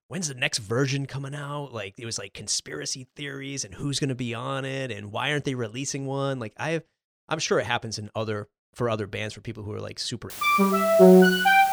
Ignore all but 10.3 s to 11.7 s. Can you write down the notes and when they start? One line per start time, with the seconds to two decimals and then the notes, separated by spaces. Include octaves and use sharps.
10.41 D6
10.58 G3
10.72 E5
10.99 F#3
11.22 F#6
11.45 G5